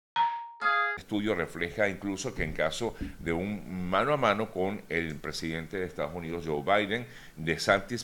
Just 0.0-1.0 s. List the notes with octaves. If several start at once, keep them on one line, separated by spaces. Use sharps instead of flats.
A#5
G#4 F5 D#6